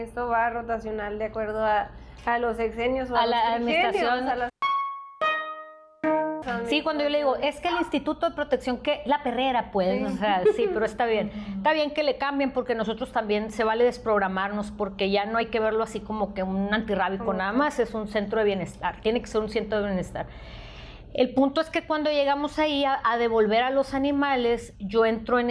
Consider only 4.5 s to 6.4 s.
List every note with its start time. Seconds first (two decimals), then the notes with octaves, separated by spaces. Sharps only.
4.62 C#6
5.21 D#5
6.04 D#4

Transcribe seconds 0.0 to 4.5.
esto va rotacional de acuerdo a, a los exenios o a, la administración.